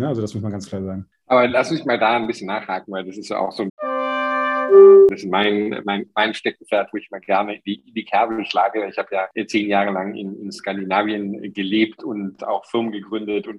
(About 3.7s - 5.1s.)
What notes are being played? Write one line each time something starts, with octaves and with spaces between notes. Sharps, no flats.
C4 C5 D5
G#3 G4 D5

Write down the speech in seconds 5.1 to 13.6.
bisschen mein, mein, mein Steckenpferd, wo ich mal gerne die, die Kerbe schlage. Ich habe ja zehn Jahre lang in, in Skandinavien gelebt und auch Firmen gegründet und